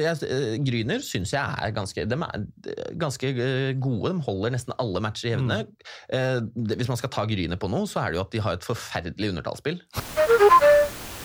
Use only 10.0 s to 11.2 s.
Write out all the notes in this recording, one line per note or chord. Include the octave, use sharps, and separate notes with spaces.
D#5
A#4
G#4
C6
D5